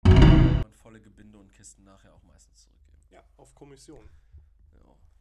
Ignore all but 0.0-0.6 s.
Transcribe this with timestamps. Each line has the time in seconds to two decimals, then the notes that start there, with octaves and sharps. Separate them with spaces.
0.05 F#2
0.11 D#3
0.16 C#3
0.22 D#3
0.27 E3